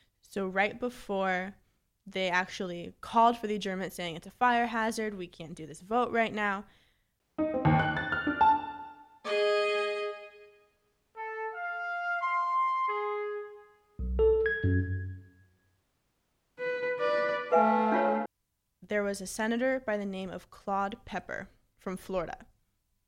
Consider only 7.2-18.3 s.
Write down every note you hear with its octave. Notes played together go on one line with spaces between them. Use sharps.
D#4
C4
D#2
F#6
A6
F6
D4
A5
G#4 D#5
A4
F5
C6
G#4
B1
A4
G#6
F#2
B4
B4 D5
A3 B4 E5 F5 G#5
D4 F4 C#5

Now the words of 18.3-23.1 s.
there was a senator by the name of Claude Pepper from Florida.